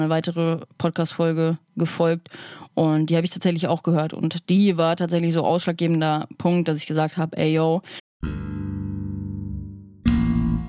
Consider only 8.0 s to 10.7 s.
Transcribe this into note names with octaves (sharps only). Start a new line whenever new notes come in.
D2 G2
D#1 A1 G#2 A#3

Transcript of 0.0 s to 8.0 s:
eine weitere Podcast-Folge gefolgt und die habe ich tatsächlich auch gehört und die war tatsächlich so ausschlaggebender Punkt, dass ich gesagt habe, ey yo,